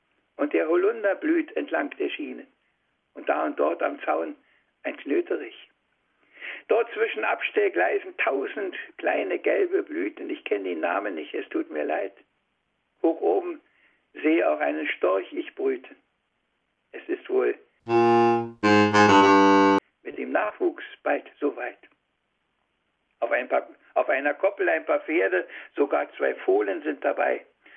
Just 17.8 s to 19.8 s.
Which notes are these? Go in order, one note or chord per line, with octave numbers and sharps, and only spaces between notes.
A#2
G#2
G#2
G2
G2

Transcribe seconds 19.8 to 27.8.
mit dem Nachwuchs bald soweit. Auf, ein paar, auf einer Koppel ein paar Pferde, sogar zwei Fohlen sind dabei.